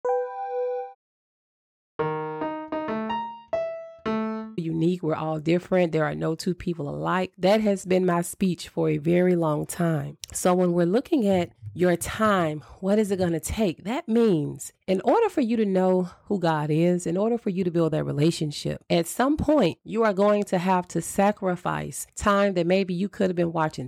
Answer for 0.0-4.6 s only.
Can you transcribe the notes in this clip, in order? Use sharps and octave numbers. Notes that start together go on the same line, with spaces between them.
B4 G5
D#3
D#4
D#4
A3
A#5
E5
A3